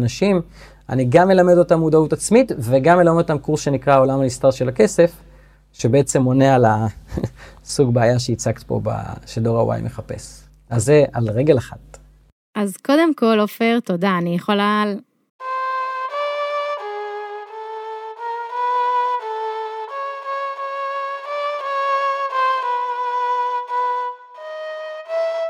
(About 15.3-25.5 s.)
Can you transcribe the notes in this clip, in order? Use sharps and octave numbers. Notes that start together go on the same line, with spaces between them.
C5
D5
G#4
A4
A#4
B4
A4
C#5
C#5
C#5
D5
C#5
C5
B4
B4
D#5
E5